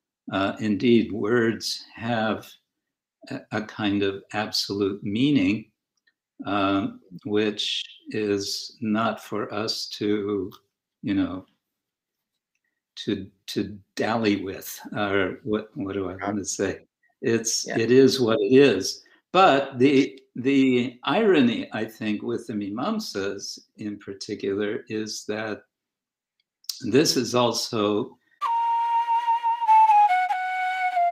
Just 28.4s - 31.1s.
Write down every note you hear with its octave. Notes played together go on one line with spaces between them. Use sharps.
D6
A#5
A5
A5
G#5
F#5
G#5
F#5
F#5
F5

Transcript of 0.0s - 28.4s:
uh, indeed words have a, a, kind of absolute meaning, um, which is not for us to, you know, to to dally with, or what what do I want to say? It's yeah. it is what it is. But the the irony, I think, with the Mimamsas in particular is that this is also